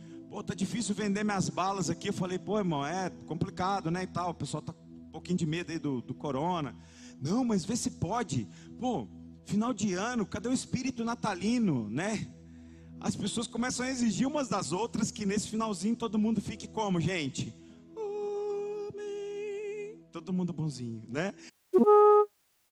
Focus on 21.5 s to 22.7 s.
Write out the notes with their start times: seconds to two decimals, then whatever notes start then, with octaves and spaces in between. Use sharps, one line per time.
21.74 F#4
21.79 A#3
21.85 G#4